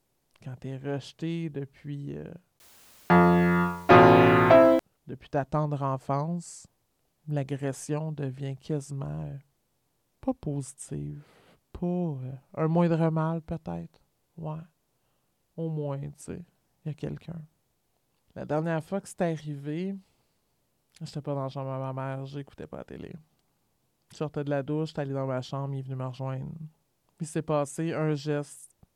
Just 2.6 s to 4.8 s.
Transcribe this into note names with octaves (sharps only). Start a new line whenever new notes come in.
F2
A1 B2 C#4 F4
C4 E4 E5